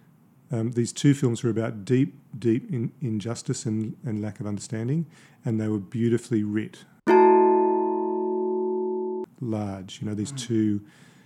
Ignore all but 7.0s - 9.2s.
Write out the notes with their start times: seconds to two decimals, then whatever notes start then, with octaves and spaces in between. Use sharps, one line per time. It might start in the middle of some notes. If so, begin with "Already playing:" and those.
7.07 A3 E4 F#4 A5